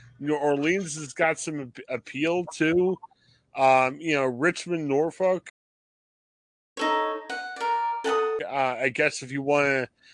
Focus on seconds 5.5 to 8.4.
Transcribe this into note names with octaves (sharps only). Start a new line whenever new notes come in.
D#4 A4 C#5
F#5
A#4 D5
A4 F#5 A5 D#6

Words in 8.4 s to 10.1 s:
Uh, I guess if you want to